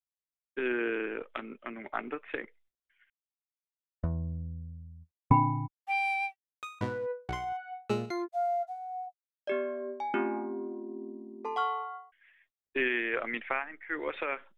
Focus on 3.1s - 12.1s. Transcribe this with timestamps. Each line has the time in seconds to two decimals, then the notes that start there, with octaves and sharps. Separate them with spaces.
4.04 E2
5.31 A#2 D3 C4 D4 G5 B5
5.88 G5
6.63 D#6
6.81 G#2 B2 B4
7.29 B1 F#5 C6
7.89 A#2 G#3 G#4 E6
8.10 F4 C7
8.33 F5
8.67 F#5
9.47 B3 G4 D5
10.00 G#5
10.14 A3 C4 C#4 F4 G4
11.45 A4 A5 C6
11.56 F#5 C#6 F6